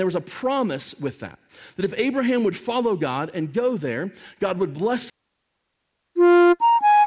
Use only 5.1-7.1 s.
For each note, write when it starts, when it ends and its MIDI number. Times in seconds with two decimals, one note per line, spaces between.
6.17 6.52 65
6.61 6.81 82
6.82 7.03 80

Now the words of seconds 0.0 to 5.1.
there was a promise with that. That if Abraham would follow God and go there, God would bless